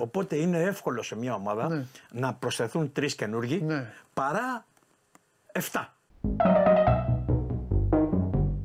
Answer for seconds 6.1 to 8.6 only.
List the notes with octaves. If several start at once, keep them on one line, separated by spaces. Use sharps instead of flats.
G#1
E5
F#3 D#5
D5
F#3 D#5
D#5
B1 E5
B1
B1
B1
G1
D#3
F#2
G1